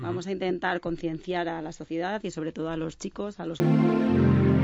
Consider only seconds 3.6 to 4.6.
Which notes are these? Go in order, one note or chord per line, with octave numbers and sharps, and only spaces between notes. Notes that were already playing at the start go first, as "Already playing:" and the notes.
Already playing: D#3 A3 C4 F4
F2 C3 D#3 G3